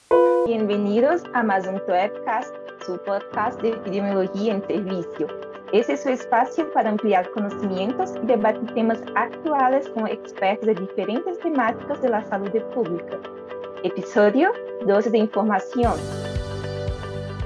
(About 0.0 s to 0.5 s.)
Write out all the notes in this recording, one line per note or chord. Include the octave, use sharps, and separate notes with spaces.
F4 B4